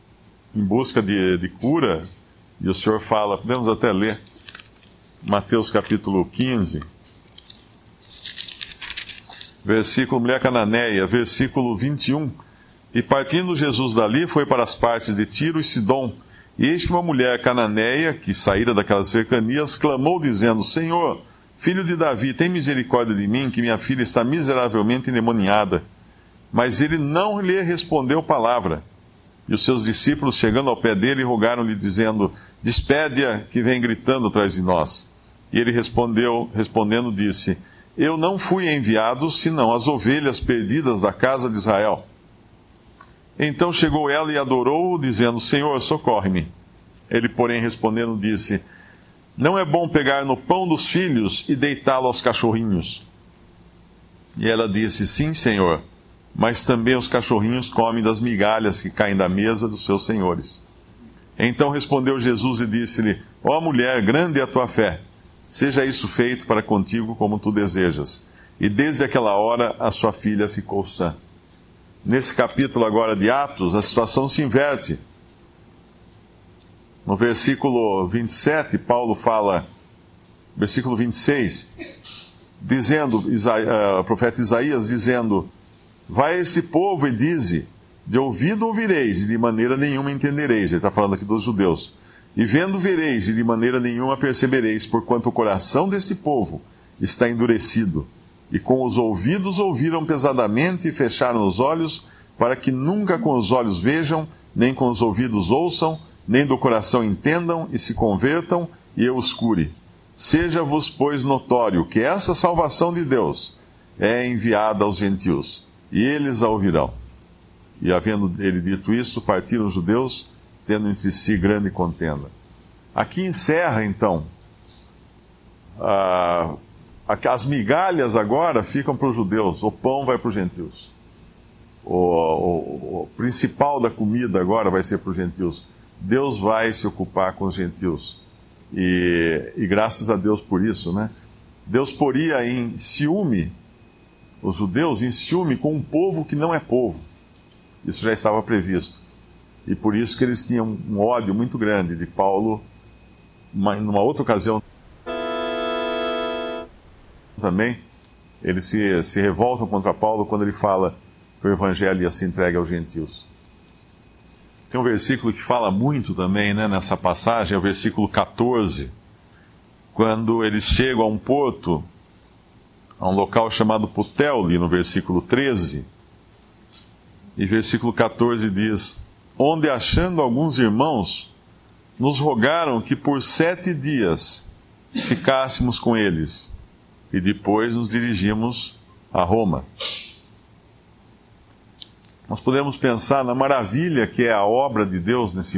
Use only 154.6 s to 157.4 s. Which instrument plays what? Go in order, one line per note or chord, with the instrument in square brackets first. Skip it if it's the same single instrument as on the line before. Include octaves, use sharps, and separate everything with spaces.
[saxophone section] B3 E4 F4 A4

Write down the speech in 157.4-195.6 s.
também, eles se, se revoltam contra Paulo quando ele fala que o evangelho ia se entregue aos gentios. Tem um versículo que fala muito também né, nessa passagem, é o versículo 14 quando eles chegam a um porto, a um local chamado Puteoli, no versículo 13, e versículo 14 diz: Onde achando alguns irmãos, nos rogaram que por sete dias ficássemos com eles, e depois nos dirigimos a Roma. Nós podemos pensar na maravilha que é a obra de Deus nesse